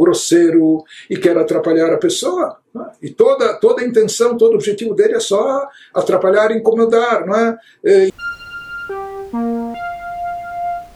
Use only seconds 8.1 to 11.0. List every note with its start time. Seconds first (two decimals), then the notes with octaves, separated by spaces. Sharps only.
8.18 F6
8.89 G4
9.33 A#3
9.74 F5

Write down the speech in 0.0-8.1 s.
grosseiro e quer atrapalhar a pessoa. Né? E toda, toda a intenção, todo o objetivo dele é só atrapalhar, incomodar, não é? é